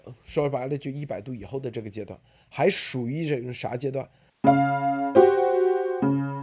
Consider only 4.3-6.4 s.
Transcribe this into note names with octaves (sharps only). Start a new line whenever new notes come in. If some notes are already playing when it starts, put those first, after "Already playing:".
C#3 F5
F#4 G4 C5
C#3